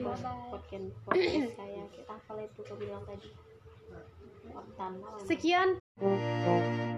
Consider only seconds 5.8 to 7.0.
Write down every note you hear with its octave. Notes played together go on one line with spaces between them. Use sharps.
A#2 G3 A#3 D4 A#4
F3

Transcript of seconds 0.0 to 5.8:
buat podcast podcast saya. Kita apa itu kau bilang tadi. Sekian